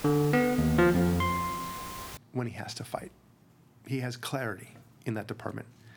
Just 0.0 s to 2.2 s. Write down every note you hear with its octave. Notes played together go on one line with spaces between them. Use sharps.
D3
B3
D#2
F3
F2
C6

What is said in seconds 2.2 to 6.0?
when he has to fight. He has clarity in that department.